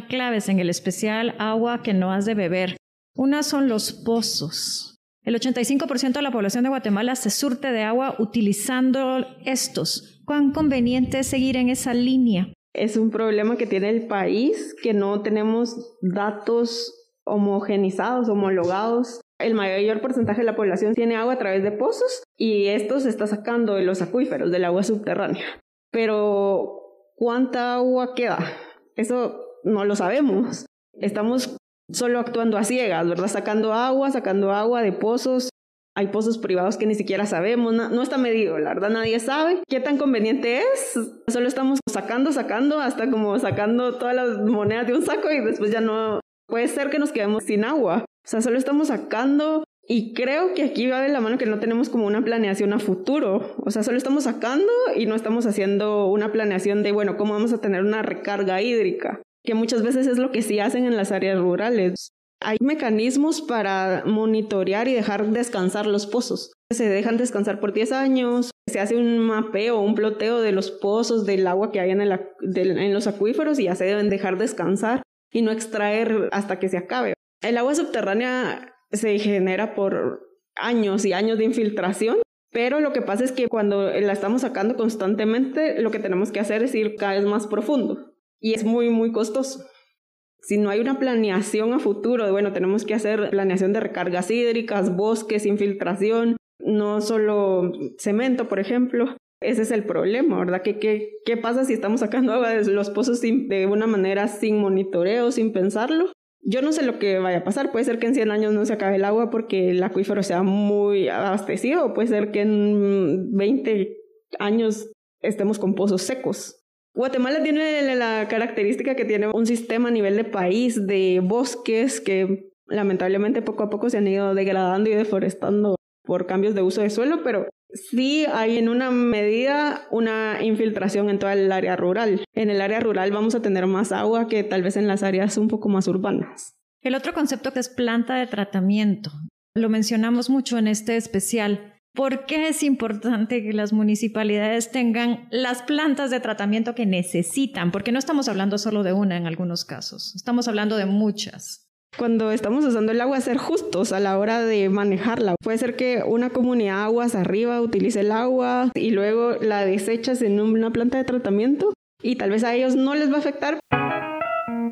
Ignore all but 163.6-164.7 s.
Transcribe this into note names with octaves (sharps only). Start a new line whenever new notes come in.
C#3 B3 G#4 B4 C#5
E4 G#4 D#5 G#5
D#4
E5 F5
A#3